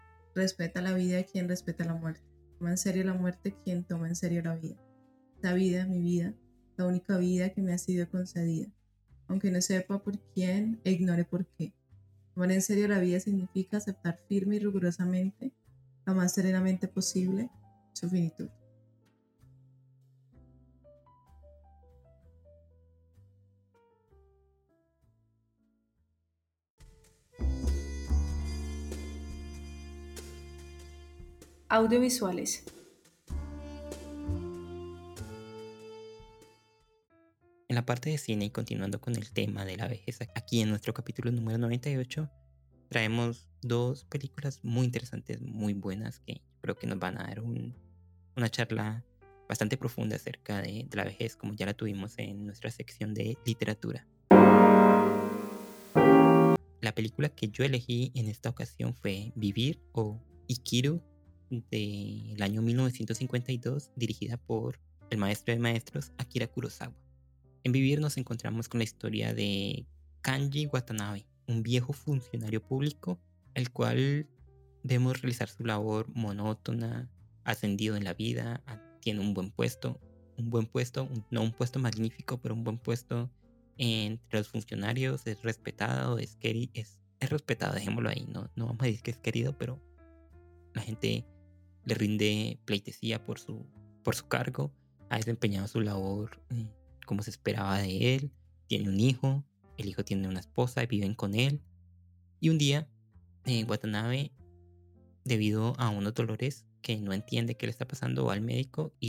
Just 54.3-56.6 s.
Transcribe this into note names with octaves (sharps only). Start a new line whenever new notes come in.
G#2 G3 A#3
E3 A#3 C#4 G4